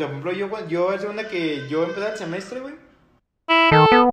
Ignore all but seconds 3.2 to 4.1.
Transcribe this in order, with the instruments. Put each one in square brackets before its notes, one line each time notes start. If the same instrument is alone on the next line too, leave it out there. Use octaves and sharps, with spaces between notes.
[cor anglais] E4
[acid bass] D#3 [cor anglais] A4
[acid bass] B3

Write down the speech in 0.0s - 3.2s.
O sea, por ejemplo, yo, yo es onda que yo empecé el semestre, güey.